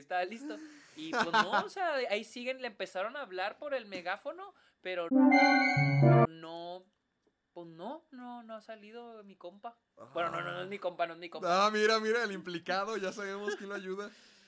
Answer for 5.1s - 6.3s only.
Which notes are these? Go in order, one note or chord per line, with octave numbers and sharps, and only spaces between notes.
C4 D4
C#4 F#5 G5 C7
C#7
C#3
A#3 E4 F4 D5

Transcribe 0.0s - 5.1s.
estaba listo. Y pues no, o sea, ahí siguen, le empezaron a hablar por el megáfono, pero